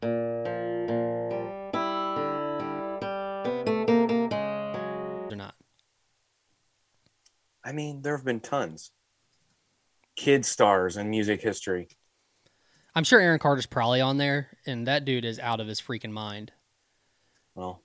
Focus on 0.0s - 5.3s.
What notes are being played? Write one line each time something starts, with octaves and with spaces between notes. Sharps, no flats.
A#2
F3
A#2
G3
G3 E4
D3
G3
G3
C3 B3
A3
C3 A#3
A#3
C#3 G#3
F#3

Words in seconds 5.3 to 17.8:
or not? I mean, there have been tons. Kid stars in music history. I'm sure Aaron Carter's probably on there, and that dude is out of his freaking mind. Well,